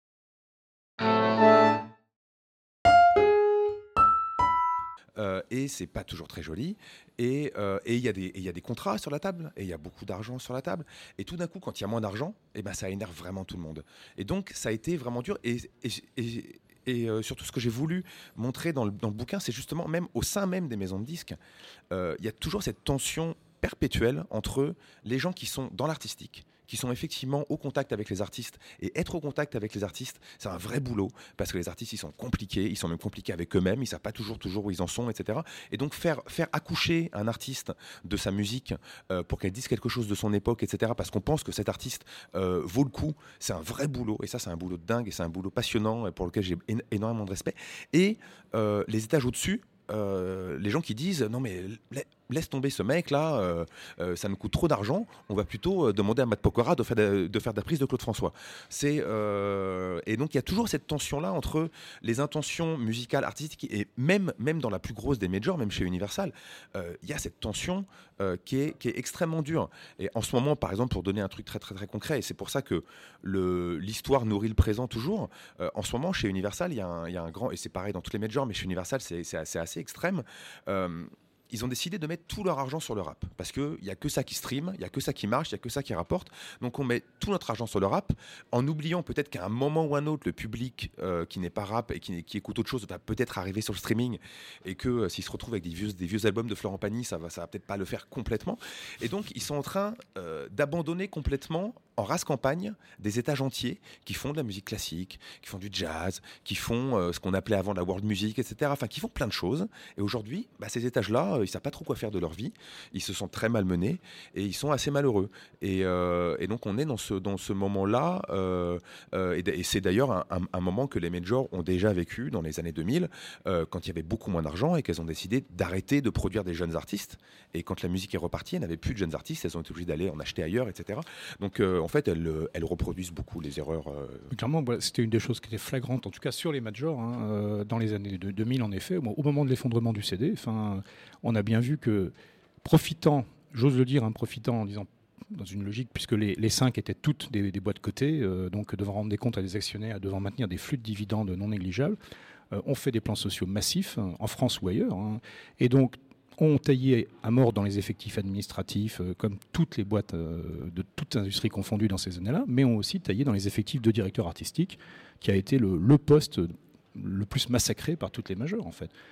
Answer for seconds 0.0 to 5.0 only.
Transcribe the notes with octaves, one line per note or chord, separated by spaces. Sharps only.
A2 C3 F#3 A3
A3 D4 G#4 E5 A5
F5
G#4
E6
B5